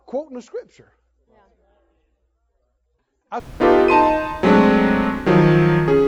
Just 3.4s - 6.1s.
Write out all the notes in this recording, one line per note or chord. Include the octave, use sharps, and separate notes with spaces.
B3 D#4 F4 G4 A4 B4
D#4 A5 C6 D#7
F#3 G#3 A3 C4 D4
D#3 F3 F#3
C#4 G#4